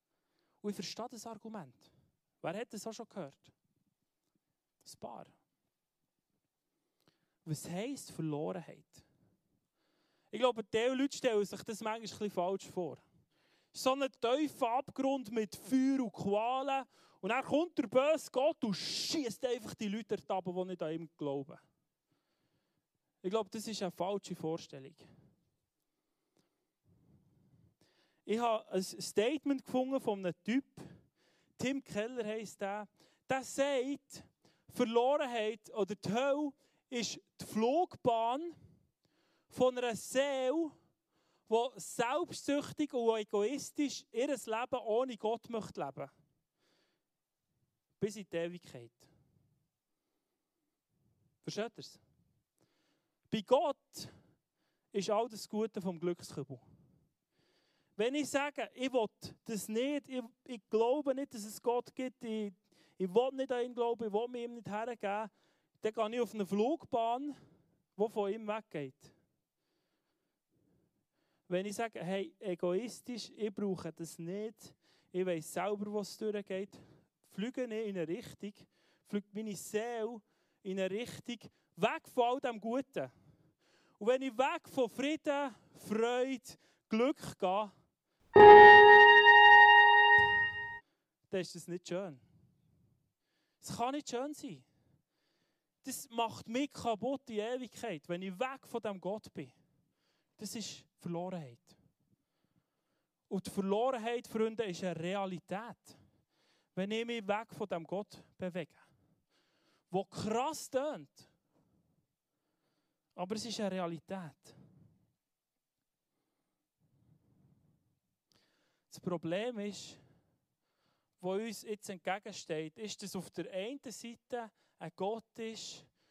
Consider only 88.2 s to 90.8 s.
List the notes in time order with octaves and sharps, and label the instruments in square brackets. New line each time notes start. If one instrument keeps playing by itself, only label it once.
[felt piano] G#4 G#5 [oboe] A#5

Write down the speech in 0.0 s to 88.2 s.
Und ich verstehe das Argument. Wer hat das auch schon gehört? Ein paar. Was heisst Verlorenheit? Ich glaube, die Leute stellen sich das manchmal ein bisschen falsch vor. So ein tiefer Abgrund mit Feuer und Qualen. Und dann kommt der böse Gott und schießt einfach die Leute ab, die nicht an ihm glauben. Ich glaube, das ist eine falsche Vorstellung. Ich habe ein Statement gefunden von einem Typ, Tim Keller heisst der, der sagt, Verlorenheit oder die Hölle ist die Flugbahn von einer Seele, die selbstsüchtig und egoistisch ihr Leben ohne Gott möchte leben. Bis in die Ewigkeit. Versteht ihr es? Bei Gott ist all das Gute vom Glückskübel. Wenn ich sage, ich will das nicht, ich, ich glaube nicht, dass es Gott gibt, ich, ich will nicht an ihn glauben, ich will mir ihm nicht hergeben, dann gehe ich auf eine Flugbahn, die von ihm weggeht. Wenn ich sage, hey, egoistisch, ich brauche das nicht, ich weiß selber, was durchgeht, fliege ich in eine Richtung, fliegt meine Seele in eine Richtung, weg von all dem Guten. Und wenn ich weg von Frieden, Freude, Glück gehe,